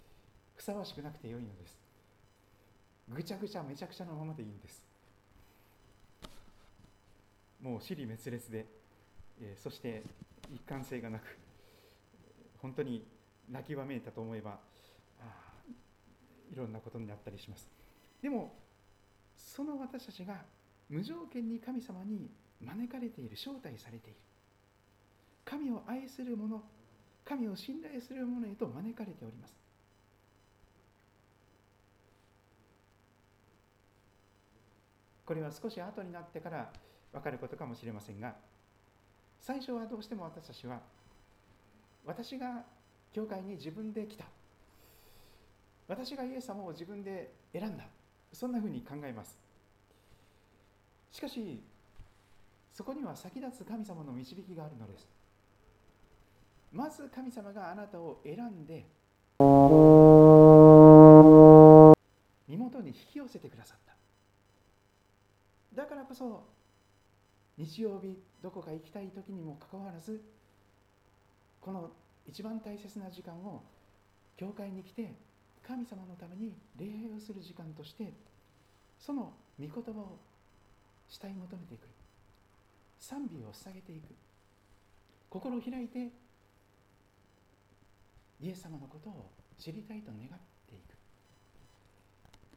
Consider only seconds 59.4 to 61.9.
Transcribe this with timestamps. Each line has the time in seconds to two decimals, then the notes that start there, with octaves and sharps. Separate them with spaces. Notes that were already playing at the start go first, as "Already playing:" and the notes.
Already playing: C#3
59.69 D#3
61.24 D#3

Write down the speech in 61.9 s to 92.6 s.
身元に引き寄せてくださった。だからこそ日曜日どこか行きたい時にもかかわらずこの一番大切な時間を教会に来て神様のために礼拝をする時間としてその御言葉を慕い求めていく。賛美を捧げていく。心を開いてイエス様のことを知りたいと願っていく。